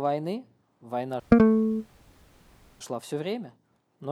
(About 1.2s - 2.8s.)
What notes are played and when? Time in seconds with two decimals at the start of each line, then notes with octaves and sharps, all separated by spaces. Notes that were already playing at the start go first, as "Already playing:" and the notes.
1.32 A#3
1.40 A3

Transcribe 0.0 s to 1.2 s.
войны. Война